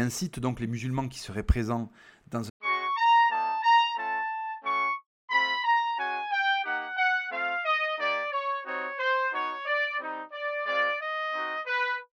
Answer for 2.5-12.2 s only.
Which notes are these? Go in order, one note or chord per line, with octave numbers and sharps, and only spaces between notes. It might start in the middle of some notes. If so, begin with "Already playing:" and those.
G#3 C#4 F#4 C#6
A#5
G3 A#3 D#4 A5
A#5
A3 C#4 F4 A5
A3 C#4 F#4 C#6
A3 C4 F4 B5
A#5
G#3 C#4 F#4 G#5
G5
A#3 D#4 G4 F#5
F#5
A3 C4 F4 F5
D#5
A#3 D#4 G4 D5
C#5
G3 C4 D#4 F#4 C#5
C5
B3 D#4 F#4 C#5
D5
G3 C4 D#4
D5
G#3 C4 F4 D5
D#5
C4 D#4 F#4
B4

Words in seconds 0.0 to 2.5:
incite donc les musulmans qui seraient présents dans